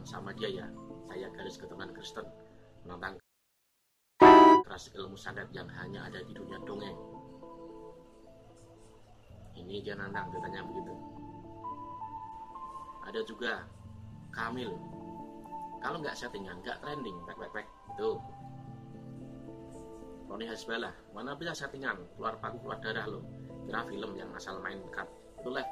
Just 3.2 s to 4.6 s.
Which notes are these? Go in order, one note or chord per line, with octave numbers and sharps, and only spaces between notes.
D#4 E4 F#4 G4 A5 B5